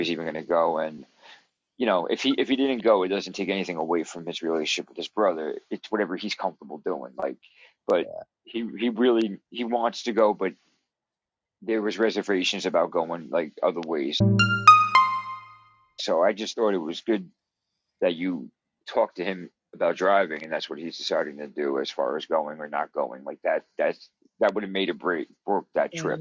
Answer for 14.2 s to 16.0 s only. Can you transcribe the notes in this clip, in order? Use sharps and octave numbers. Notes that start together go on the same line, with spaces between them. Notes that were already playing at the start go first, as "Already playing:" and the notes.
Already playing: A2 G3
F6
D#6
C6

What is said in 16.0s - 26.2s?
So I just thought it was good that you talked to him about driving, and that's what he's deciding to do as far as going or not going. Like that that's that would have made a break broke that trip.